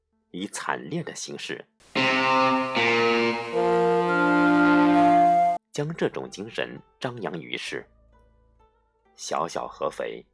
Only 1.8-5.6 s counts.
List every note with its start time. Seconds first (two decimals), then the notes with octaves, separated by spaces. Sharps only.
1.97 C3
2.76 A#2
3.54 F3 A#4
4.09 D4 F6
4.94 F5